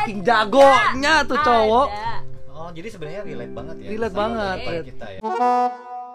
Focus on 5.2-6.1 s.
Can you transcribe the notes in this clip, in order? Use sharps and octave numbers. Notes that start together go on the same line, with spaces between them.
A3
F#4
A#4
B3